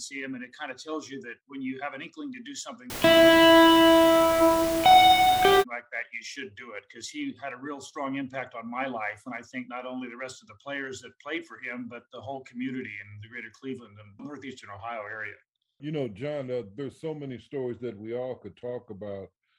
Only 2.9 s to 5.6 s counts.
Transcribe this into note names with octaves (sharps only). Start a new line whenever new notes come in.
E4
F#5
G4